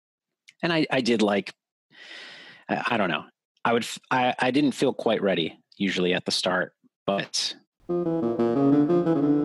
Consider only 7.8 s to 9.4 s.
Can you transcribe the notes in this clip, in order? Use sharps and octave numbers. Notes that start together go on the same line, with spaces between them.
F3
E3
A#2
A#2
C#3
D3
F3
E3
C#3
D3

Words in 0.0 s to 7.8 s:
and I, I did like, I, I don't know, I would, I, I didn't feel quite ready usually at the start, but